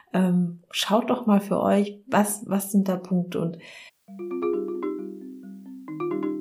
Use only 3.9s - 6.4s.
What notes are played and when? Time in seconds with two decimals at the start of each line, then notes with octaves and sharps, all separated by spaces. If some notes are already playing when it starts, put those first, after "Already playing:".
4.08 G3
4.19 F4
4.31 C4 F4
4.42 F4 G#4
4.53 G3 D#4 G4
4.68 F4
4.75 C4
4.83 D#4 G4
4.98 G3 F4
5.21 C4
5.43 G3
5.66 C4
5.88 D#3 D#4
6.00 F4
6.11 G3 D#4 G4
6.14 C#4
6.23 D#4 G4